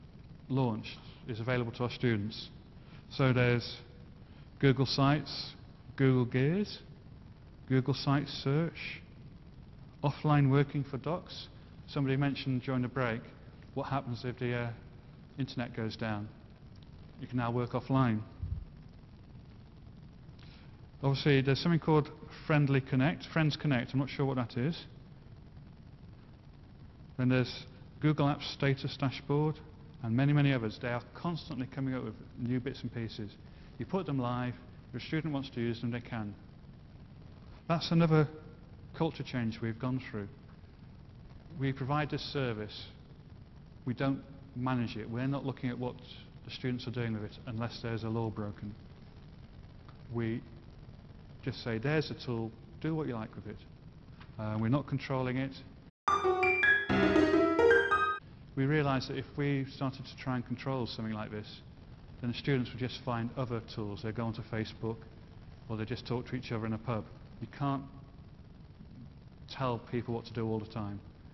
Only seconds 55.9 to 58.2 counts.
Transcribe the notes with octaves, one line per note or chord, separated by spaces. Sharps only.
D6
F#4
D7
G#6
C2
D#4
D#4
E4
A#4
G6
D#6